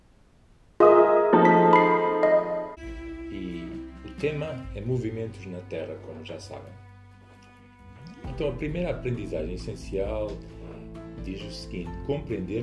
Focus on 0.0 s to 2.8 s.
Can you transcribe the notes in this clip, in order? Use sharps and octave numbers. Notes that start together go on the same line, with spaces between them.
F4 G#4 A#4 D#5 E5 D#6
F3 C4 D#4 A4
B6
B5 C7
D#5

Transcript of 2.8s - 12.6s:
e o tema é movimentos na Terra, como já sabem. Então, a primeira aprendizagem essencial diz o seguinte: compreender